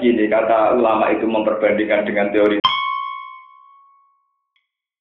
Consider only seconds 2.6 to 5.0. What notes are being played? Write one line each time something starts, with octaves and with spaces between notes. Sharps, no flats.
C6 C#6